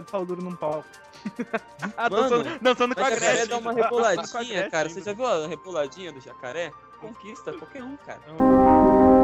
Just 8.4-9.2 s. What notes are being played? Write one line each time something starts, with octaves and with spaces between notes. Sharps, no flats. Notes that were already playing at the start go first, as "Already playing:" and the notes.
Already playing: G3 C4 D#4
G4
D#4
G3
C4